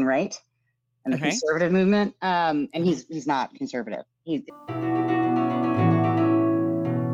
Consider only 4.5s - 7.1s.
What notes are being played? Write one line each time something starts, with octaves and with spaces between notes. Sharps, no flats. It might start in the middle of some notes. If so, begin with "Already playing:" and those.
Already playing: D4
B2 E4 G4
D4 F#4
E4 G4
D4 F#4
B3 D4
C#4 E4
B3 D4
C#4 E4
A2 E3 D4 F#4
D4 F#4
E4 G4
C#4 E4
B2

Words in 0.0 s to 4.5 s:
right and the okay. conservative movement. Um, and he's he's not conservative. He,